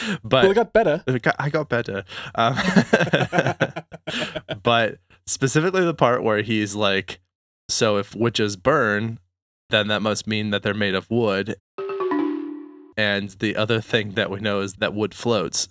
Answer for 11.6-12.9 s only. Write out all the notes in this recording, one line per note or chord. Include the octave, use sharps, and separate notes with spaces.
G4
G4
F#4
D4
E4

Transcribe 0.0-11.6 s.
but it got better. I got, I got better. Um, but specifically the part where he's like, so if witches burn, then that must mean that they're made of wood.